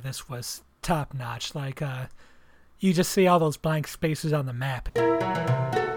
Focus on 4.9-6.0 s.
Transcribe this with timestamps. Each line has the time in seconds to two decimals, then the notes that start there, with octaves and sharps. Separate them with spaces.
4.96 E4 A#4
5.21 F#3
5.35 E3
5.47 C3
5.73 F#4 A4